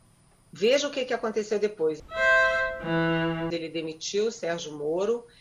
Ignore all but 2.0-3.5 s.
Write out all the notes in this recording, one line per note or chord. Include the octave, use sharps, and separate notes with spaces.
C5 E5
E3